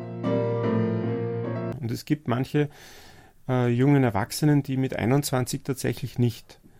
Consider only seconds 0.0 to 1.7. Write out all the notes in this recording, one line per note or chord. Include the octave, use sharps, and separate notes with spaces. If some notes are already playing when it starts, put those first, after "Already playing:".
Already playing: A#2 F3 E5
A#2 G3 A#3 D5
A2 F3 A3 A#4
A#2 F3 A#3
A#2 F3 A#3 C#5
E5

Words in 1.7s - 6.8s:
und es gibt manche äh, jungen Erwachsenen, die mit 21 tatsächlich nicht